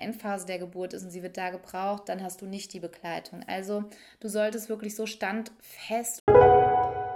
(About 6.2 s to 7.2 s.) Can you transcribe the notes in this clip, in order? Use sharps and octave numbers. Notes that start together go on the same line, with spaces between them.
G#4
B4
F#5